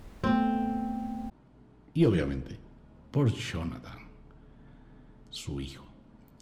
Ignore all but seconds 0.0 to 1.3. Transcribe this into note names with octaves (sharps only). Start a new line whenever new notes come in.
A3 B3 C4